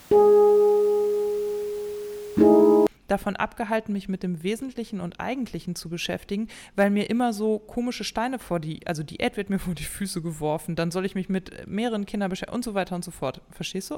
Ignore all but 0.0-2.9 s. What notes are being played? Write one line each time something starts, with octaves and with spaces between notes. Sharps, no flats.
G#4
A3 D#4 E4 G#4